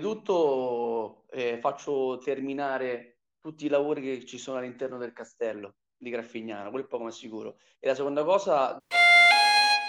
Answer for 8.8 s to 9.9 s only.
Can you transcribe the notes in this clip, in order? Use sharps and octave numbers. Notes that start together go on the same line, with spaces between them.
F5
G#5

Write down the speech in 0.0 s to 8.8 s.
tutto eh, faccio terminare tutti i lavori che ci sono all'interno del castello di Graffignano, quello è poco ma sicuro. E la seconda cosa,